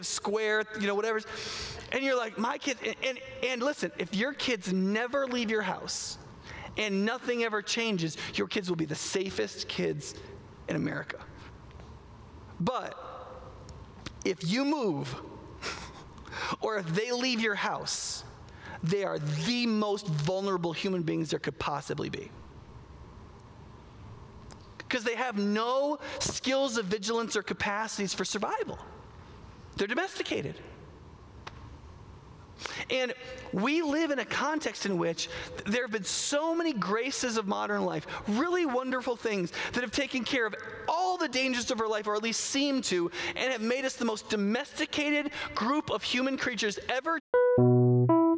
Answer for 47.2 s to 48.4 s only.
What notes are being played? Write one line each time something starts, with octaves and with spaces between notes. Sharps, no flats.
B4
B2
E4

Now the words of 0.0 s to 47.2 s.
square, you know, whatever. And you're like, my kids, and, and, and listen, if your kids never leave your house and nothing ever changes, your kids will be the safest kids in America. But if you move or if they leave your house, they are the most vulnerable human beings there could possibly be. Because they have no skills of vigilance or capacities for survival. They're domesticated. And we live in a context in which there have been so many graces of modern life, really wonderful things that have taken care of all the dangers of our life, or at least seem to, and have made us the most domesticated group of human creatures ever